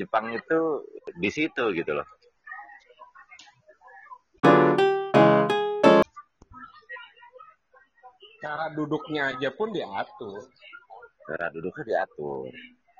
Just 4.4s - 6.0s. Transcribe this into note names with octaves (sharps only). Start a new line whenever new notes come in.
D3 F#3 B3 D4 F4 G#4
G4
C#3 E3 G#3 G#4
G#4
F3 G#3 C#4 A4